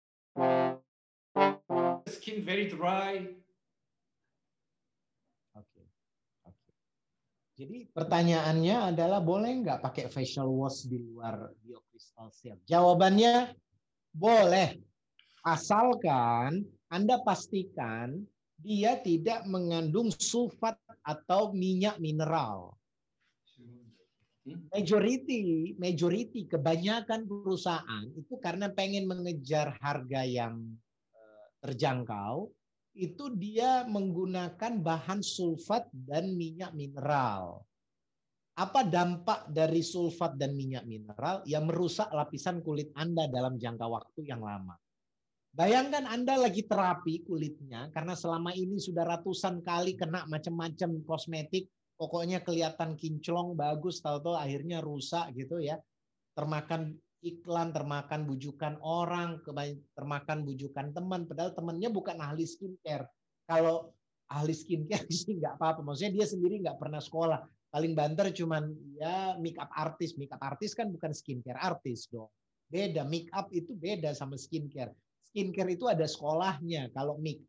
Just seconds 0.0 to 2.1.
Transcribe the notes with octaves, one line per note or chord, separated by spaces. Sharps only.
C3 F3
D3 G3
C3 F3